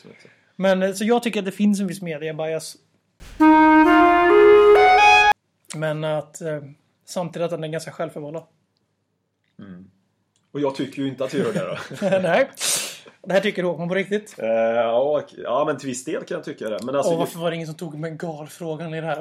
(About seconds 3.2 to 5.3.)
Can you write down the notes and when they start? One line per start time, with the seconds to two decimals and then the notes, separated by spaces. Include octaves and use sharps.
3.40 D#4
3.85 F4
4.30 G#4
4.75 F#5
4.98 G#5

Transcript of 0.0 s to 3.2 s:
Men eh, så jag tycker att det finns en viss media bias.